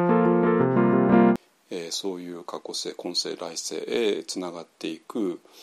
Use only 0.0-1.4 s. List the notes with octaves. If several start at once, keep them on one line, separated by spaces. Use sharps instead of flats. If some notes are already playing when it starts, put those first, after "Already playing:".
Already playing: F3
A#3 F4 A4
F3
A#3 F4 A4
C3
G3 A#3 F4
C3
G3 A#3 F4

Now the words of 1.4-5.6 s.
えー、そういう過去世今世来世へつながっていく、